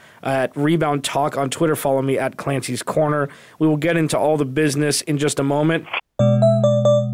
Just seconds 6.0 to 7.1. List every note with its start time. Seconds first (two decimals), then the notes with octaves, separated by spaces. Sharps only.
6.19 B2 G#3 D5
6.42 E5
6.64 D5
6.85 D5